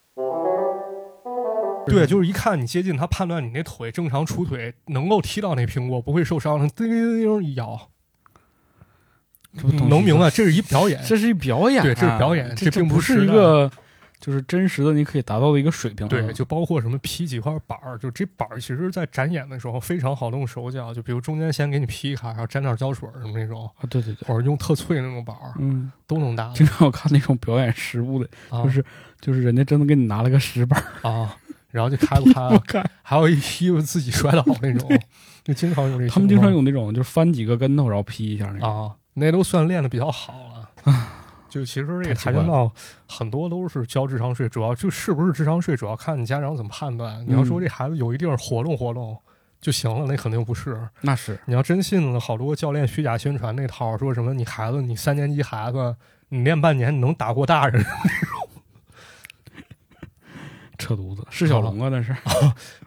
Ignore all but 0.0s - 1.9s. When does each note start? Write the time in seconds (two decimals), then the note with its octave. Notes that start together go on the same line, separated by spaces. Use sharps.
0.18 C3
0.30 E3
0.44 F#3
0.57 G3
1.25 B3
1.37 B3
1.44 A3
1.54 A3
1.62 G3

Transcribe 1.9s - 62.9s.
对，就是一看你接近，他判断你那腿正常出腿能够踢到那苹果，不会受伤，叮叮叮叮一摇，这不能明白？这是一表演，这是一表演啊，对这是表演这这并不不是一个就是真实的你可以达到的一个水平啊。对，就包括什么劈几块板儿，就这板儿，其实在展演的时候非常好动手脚，就比如中间先给你劈开，然后沾点胶水儿什么那种，啊，对对对，或者用特脆那种板儿，嗯，都能打经常我看那种表演实物的，啊就是就是人家真的给你拿了个石板儿，啊，然后就 开不开我了，看还有一批自己摔倒那种，就经常有这，他们经常有那种就是翻几个跟头然后劈一下那种。啊，那都算练的比较好了。就其实这个跆拳道很多都是交智商税，主要就是不是智商税，主要看你家长怎么判断。你要说这孩子有一地儿活动活动就行了，那肯定不是。那是。你要真信了好多教练虚假宣传那套，说什么你孩子你三年级孩子你练半年你能打过大人，扯犊子，是小龙啊，那是